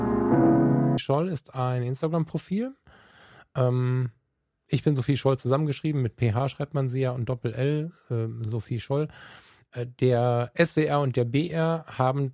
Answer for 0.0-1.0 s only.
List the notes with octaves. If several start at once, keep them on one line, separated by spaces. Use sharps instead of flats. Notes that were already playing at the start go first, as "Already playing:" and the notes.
Already playing: C2 A#2 G#3
C#3 E3 G#3 B3 E4